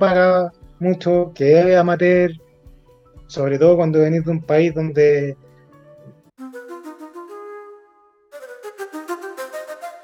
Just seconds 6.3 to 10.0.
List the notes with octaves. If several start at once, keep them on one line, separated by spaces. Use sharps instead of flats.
C4
B4
F4
D#4
D#4
F4
G#4
D5
C5
B4
G#4
G4
D#4
F4
G4
C5
D#5
D#5
F5